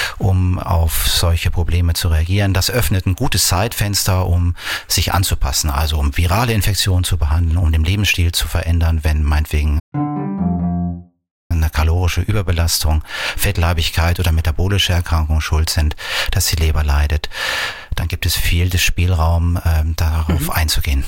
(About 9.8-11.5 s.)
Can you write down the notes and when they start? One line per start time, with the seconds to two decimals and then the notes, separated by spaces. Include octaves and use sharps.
9.94 D3
10.16 G3
10.38 F2
10.59 F2